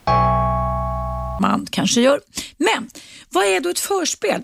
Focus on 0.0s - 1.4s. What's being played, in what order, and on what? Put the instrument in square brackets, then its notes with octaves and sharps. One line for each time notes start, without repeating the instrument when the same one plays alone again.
[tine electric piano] B1 E5 G5 G#5 C#6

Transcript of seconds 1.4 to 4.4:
man kanske gör. Men vad är då ett förspel?